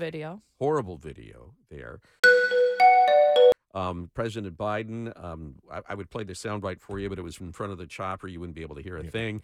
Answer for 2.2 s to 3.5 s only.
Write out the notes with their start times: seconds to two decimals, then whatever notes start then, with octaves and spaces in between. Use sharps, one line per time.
2.23 B4 F#6
2.51 B4
2.80 F#5
3.08 D5
3.36 B4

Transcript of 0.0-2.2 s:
video. Horrible video there.